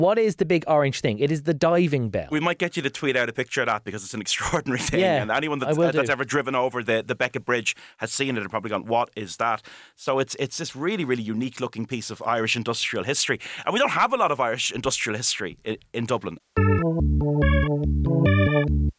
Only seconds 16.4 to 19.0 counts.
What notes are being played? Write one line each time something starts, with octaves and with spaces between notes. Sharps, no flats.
G2 A4
E3
D2
D3
D2 C#5
D3
D2
C#3 E3
G2 D5
D3
D2